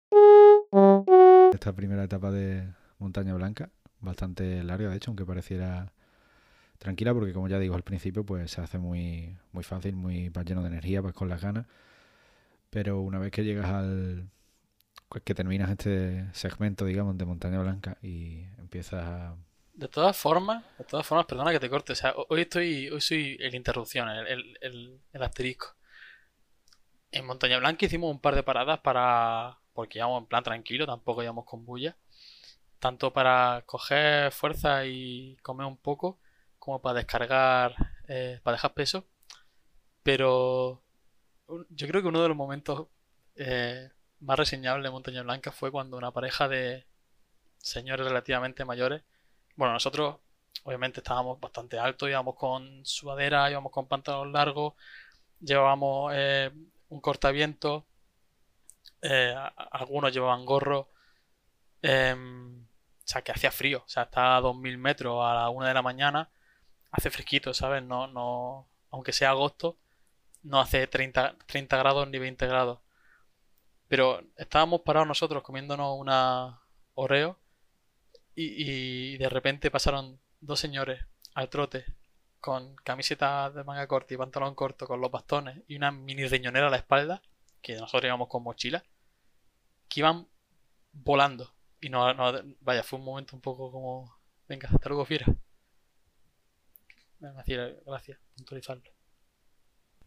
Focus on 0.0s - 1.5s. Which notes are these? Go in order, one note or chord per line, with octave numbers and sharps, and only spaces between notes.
G#4
G3
F#4